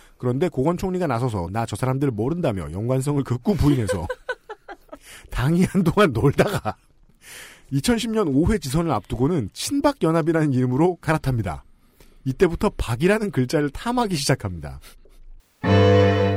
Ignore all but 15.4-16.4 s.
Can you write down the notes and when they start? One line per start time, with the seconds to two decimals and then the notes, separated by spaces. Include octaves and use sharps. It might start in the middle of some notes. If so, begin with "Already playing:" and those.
15.63 G2 A4 B4 C5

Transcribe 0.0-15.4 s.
그런데 고건 총리가 나서서 나 저 사람들 모른다며 연관성을 극구 부인해서 당이 한동안 놀다가 2010년 5회 지선을 앞두고는 친박연합이라는 이름으로 갈아탑니다. 이때부터 박이라는 글자를 탐하기 시작합니다.